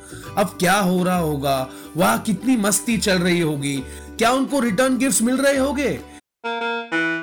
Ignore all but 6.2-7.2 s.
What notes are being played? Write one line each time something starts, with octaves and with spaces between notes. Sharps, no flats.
A#3
A#3
E3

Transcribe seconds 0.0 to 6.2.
अब क्या हो रहा होगा? वहाँ कितनी मस्ती चल रही होगी? क्या उनको रिटर्न गिफ्ट मिल रहे होंगे?